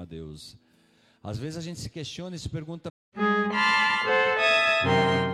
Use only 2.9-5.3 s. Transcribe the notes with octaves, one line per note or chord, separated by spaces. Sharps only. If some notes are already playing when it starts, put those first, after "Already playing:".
G3 G#3 G#4
A5 B5 C6 D6 F6
A4 C5 F#5
E5 A5 D#6 G#6
F#2 C3 D#3 A#4 G5 C6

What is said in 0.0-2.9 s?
Deus. Às vezes a gente se questiona e se pergunta